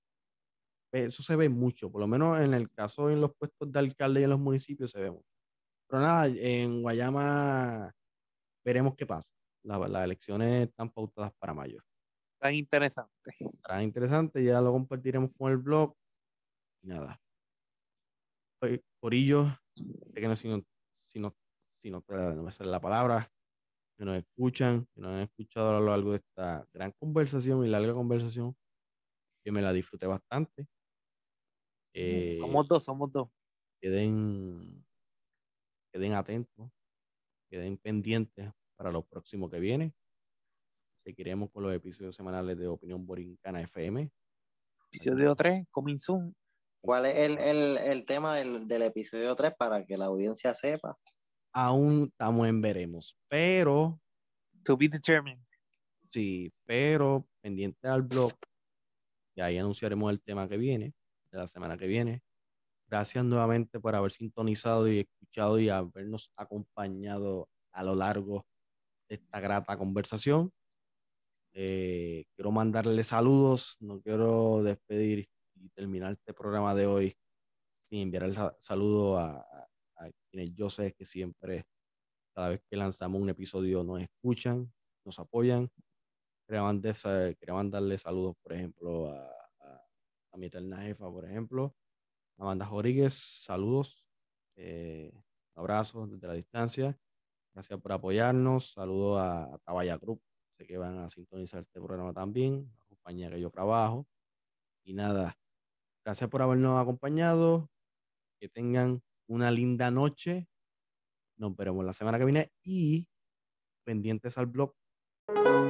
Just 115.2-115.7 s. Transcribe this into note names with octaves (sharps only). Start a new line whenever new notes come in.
G#3
G#4
C#3 B4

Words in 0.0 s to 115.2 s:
Eso se ve mucho, por lo menos en el caso en los puestos de alcalde y en los municipios se ve mucho. Pero nada, en Guayama veremos qué pasa. las elecciones están pautadas para mayo. Tan interesante. Tan interesante, ya lo compartiremos con el blog. Y nada, por ello, que no, si no, si no, me sale la palabra, que nos escuchan, que nos han escuchado a lo largo de esta gran conversación y larga conversación, que me la disfruté bastante. Eh, somos dos, somos dos. queden, queden atentos, queden pendientes para lo próximo que viene. Seguiremos con los episodios semanales de Opinión Borincana FM. Episodio 3, coming soon. ¿Cuál es el, el, el tema del, del episodio 3 para que la audiencia sepa? Aún estamos en veremos, pero To be determined. sí, pero pendiente al blog, y ahí anunciaremos el tema que viene, de la semana que viene. Gracias nuevamente por haber sintonizado y escuchado y habernos acompañado a lo largo de esta grata conversación. Eh, quiero mandarle saludos, no quiero despedir y terminar este programa de hoy sin enviar el sa- saludo a, quienes yo sé que siempre, cada vez que lanzamos un episodio, nos escuchan, nos apoyan. Quería, mandar esa- quería mandarle saludos, por ejemplo, a mi eterna jefa, por ejemplo, Amanda Rodríguez, saludos, eh, abrazos desde la distancia. Gracias por apoyarnos. Saludos a, a Tabaya Group, sé que van a sintonizar este programa también, la compañía que yo trabajo. Y nada, gracias por habernos acompañado. Que tengan una linda noche. Nos veremos la semana que viene y pendientes al blog